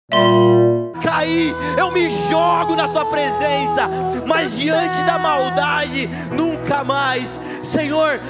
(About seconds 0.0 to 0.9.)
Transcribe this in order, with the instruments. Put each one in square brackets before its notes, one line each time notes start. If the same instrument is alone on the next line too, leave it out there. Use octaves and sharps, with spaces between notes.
[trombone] A#2 [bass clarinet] G3 [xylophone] E5 C6